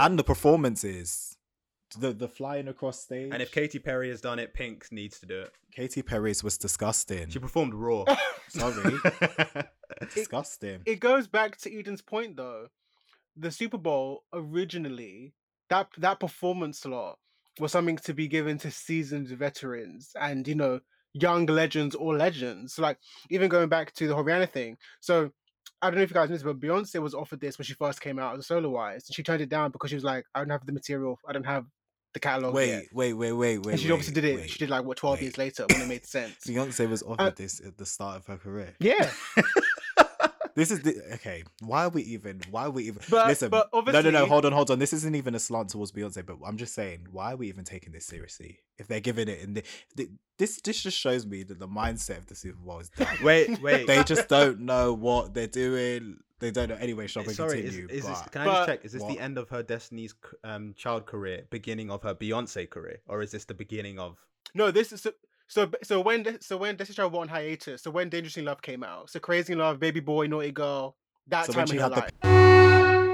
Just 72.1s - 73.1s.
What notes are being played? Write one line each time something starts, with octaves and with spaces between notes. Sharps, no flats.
G2 F#4